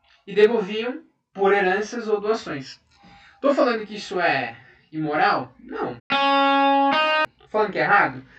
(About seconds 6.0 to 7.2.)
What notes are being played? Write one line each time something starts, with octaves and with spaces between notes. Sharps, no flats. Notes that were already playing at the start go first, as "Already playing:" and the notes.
C#4
D#4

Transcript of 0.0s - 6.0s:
e devolviam por heranças ou doações. Estou falando que isso é imoral? Não.